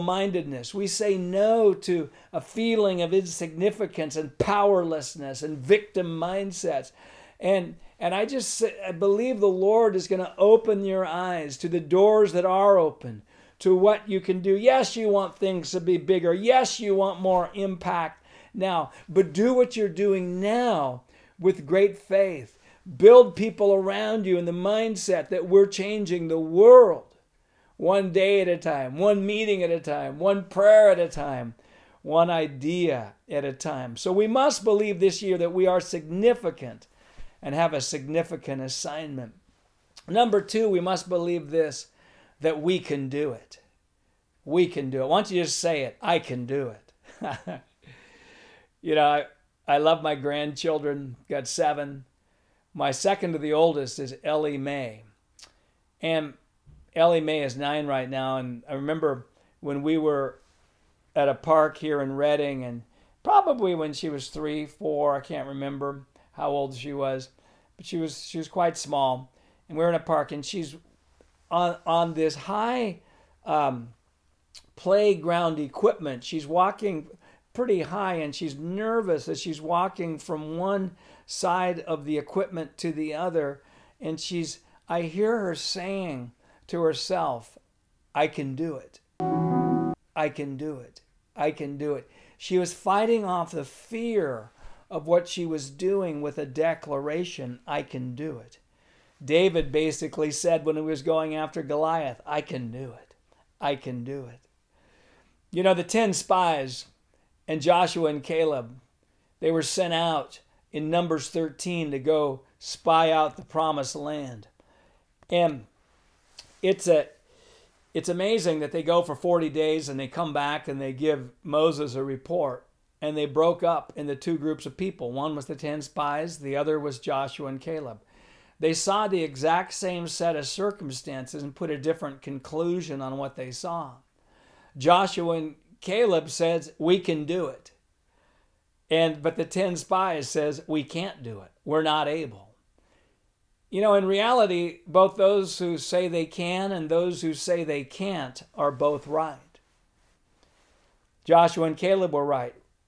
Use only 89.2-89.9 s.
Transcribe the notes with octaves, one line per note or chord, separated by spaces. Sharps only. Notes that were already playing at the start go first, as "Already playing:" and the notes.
Already playing: E3 C#4 F#4
E3
B3
B3